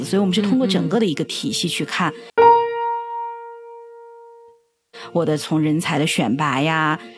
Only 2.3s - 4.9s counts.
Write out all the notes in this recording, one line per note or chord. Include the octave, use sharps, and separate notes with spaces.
A#4 A#5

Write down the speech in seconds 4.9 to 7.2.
我的从人才的选拔呀，